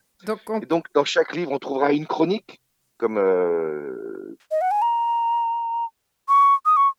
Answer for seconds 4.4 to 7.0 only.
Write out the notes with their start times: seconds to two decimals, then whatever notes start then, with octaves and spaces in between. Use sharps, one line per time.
4.51 D#5
4.61 F#5
4.71 G#5
4.82 A#5
6.28 C#6
6.66 D#6
6.77 C#6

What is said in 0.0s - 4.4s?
Donc, et donc dans chaque livre, on trouvera une chronique comme euh,